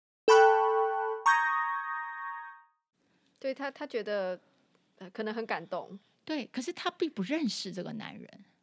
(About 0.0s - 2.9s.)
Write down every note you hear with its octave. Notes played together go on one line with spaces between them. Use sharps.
A4 G5 A5 B5 C#6 F#6
A#5 C#6 D#6 G6 G#6 A#6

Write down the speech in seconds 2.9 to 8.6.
对他，他觉得呃可能很感动，对，可是他并不认识这个男人。